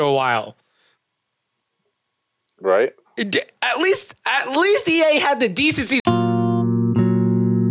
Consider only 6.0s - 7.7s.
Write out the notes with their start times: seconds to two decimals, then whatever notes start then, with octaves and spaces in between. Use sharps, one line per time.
6.07 A#2 F#3 F4
6.96 A#2 F#3